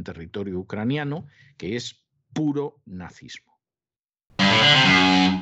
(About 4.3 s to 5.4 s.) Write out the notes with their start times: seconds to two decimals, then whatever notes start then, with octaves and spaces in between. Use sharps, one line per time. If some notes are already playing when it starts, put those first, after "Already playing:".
4.40 G2
4.51 A2
4.62 D3
4.73 C3
4.85 F#2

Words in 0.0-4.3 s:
territorio ucraniano, que es puro nazismo.